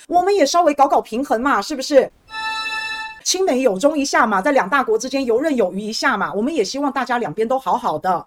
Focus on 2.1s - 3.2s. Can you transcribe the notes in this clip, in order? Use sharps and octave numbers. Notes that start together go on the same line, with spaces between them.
A5 E6 A6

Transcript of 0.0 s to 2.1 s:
我们也稍微搞搞平衡嘛，是不是？